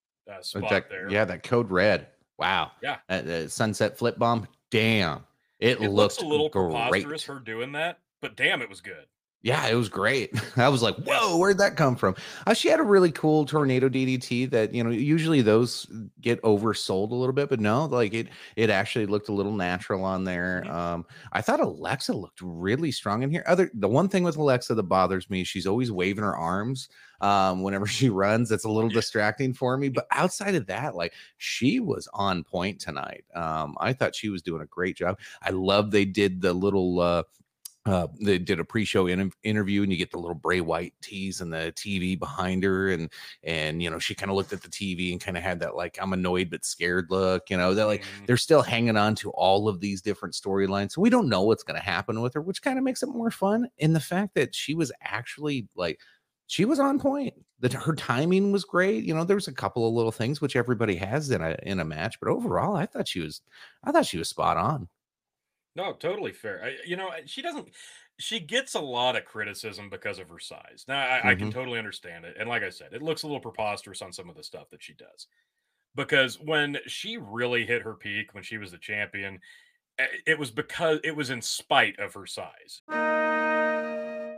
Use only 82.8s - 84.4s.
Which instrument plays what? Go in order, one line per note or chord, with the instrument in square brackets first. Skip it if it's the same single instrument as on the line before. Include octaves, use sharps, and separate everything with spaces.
[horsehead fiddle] A#3 D#5 [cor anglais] D#4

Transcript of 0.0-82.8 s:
uh, spot fact, there. yeah, that code red. Wow. Yeah. The sunset flip bomb. Damn. It, it looks a little great. preposterous her doing that, but damn, it was good. Yeah, it was great. I was like, "Whoa, where'd that come from?" Uh, she had a really cool tornado DDT that you know usually those get oversold a little bit, but no, like it it actually looked a little natural on there. Um, I thought Alexa looked really strong in here. Other the one thing with Alexa that bothers me, she's always waving her arms um, whenever she runs. It's a little distracting for me. But outside of that, like she was on point tonight. Um, I thought she was doing a great job. I love they did the little. Uh, uh, they did a pre-show in- interview and you get the little Bray Wyatt tease and the TV behind her and and you know she kind of looked at the TV and kind of had that like I'm annoyed but scared look you know they're like Mhm. they're still hanging on to all of these different storylines so we don't know what's going to happen with her which kind of makes it more fun and the fact that she was actually like she was on point that her timing was great you know there was a couple of little things which everybody has in a in a match but overall I thought she was I thought she was spot on No, totally fair. I, you know, she doesn't. She gets a lot of criticism because of her size. Now, I, I can Mhm. totally understand it. And like I said, it looks a little preposterous on some of the stuff that she does. Because when she really hit her peak, when she was the champion, eh, it was because it was in spite of her size.